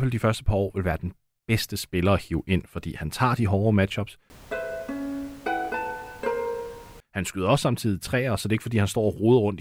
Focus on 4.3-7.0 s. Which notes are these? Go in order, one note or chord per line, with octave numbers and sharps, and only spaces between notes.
B4 C5 E5
C#4
E4 B4 F#5 G5
B4 A5
A#4 C5